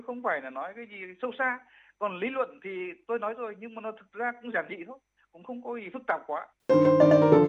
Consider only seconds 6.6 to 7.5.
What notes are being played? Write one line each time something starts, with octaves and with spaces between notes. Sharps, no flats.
G2 D#3 C5
C5
G2 D#3 D5
D5
A#4
D3 F3 A4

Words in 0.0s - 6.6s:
không phải là nói cái gì sâu xa. Còn lý luận thì tôi nói rồi nhưng mà nó thực ra cũng giản dị thôi, cũng không có gì phức tạp quá.